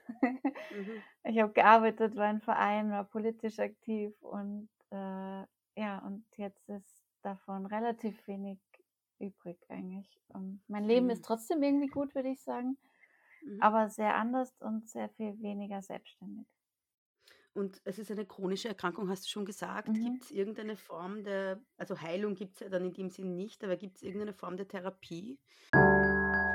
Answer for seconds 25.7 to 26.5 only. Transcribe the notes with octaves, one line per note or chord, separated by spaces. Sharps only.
D2 D3 G3 G#6
G#6
G#6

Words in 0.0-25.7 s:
mhm. Ich habe gearbeitet, war ein Verein, war politisch aktiv und äh, ja, und jetzt ist davon relativ wenig übrig eigentlich. Und mein Leben mhm. ist trotzdem irgendwie gut, würde ich sagen, mhm. aber sehr anders und sehr viel weniger selbstständig. Und es ist eine chronische Erkrankung, hast du schon gesagt. Mhm. Gibt es irgendeine Form der, also Heilung gibt es ja dann in dem Sinn nicht, aber gibt es irgendeine Form der Therapie,